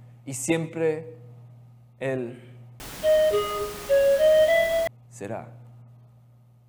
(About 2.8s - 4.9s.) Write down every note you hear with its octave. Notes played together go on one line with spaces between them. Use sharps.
D#5
G#4
C#5
D#5
E5